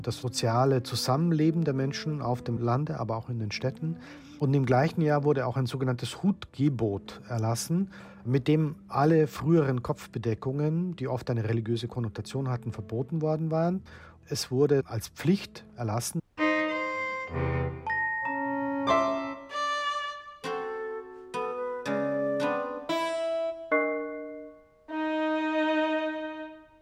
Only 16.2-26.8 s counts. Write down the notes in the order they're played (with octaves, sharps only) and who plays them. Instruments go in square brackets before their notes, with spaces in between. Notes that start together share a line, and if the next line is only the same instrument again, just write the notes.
[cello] D#4 C5
C5
E2 C3
[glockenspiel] A5 A#6
[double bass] C#4 [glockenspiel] A#5
[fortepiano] E5 C6 D6
[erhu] D5
[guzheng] C4 F#4 C5 [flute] A4
[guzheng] B3 [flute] A4
[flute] B4
[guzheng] C#3 G#3 [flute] D5
[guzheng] B3 C4 D4
[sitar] E4
[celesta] D4 A#4 D#5 C#6 F#6 C7
[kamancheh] D#4 D#5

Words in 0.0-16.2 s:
das soziale Zusammenleben der Menschen auf dem Lande, aber auch in den Städten. Und im gleichen Jahr wurde auch ein sogenanntes Hutgebot erlassen, mit dem alle früheren Kopfbedeckungen, die oft eine religiöse Konnotation hatten, verboten worden waren. Es wurde als Pflicht erlassen,